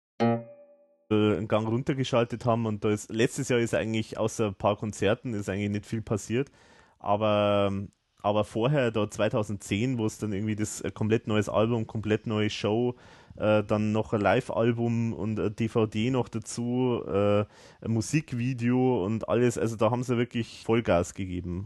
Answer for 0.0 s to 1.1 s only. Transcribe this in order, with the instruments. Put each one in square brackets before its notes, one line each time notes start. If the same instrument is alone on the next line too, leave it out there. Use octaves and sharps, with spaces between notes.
[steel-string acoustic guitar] A#2